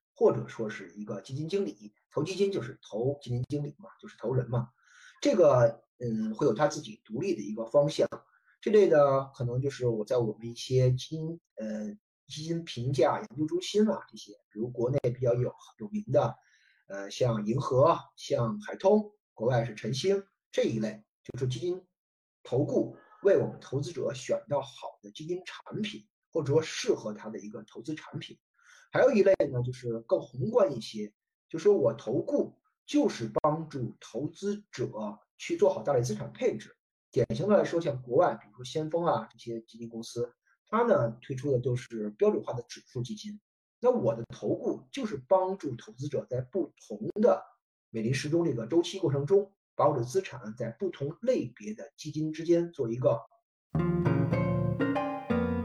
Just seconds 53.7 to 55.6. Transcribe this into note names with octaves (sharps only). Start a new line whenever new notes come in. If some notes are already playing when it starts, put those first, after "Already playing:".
D#2 F3
A#2 C#3 E3 F3 C#4 A#4
D2 A#2 F3 C5 C#5
C#4 D4 A#4 C5
D5 G5 G#5 C6
F2 A#3 B3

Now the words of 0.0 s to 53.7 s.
或者说是一个基金经理投基金就是投基金经理嘛，就是投人嘛。这个嗯会有他自己独立的一个方向。这类的可能就是我在我们一些基金呃基金评价研究中心啊这些，比如国内比较有有名的呃像银河、像海通国外是晨星这一类，就是基金投顾为我们投资者选到好的基金产品，或者说适合他的一个投资产品。还有一类呢，就是更宏观一些，就说我投顾就是帮助投资者去做好大类资产配置。典型的来说，像国外，比如说先锋啊这些基金公司，它呢推出的都是标准化的指数基金。那我的投顾就是帮助投资者在不同的美林时钟这个周期过程中，把我的资产在不同类别的基金之间做一个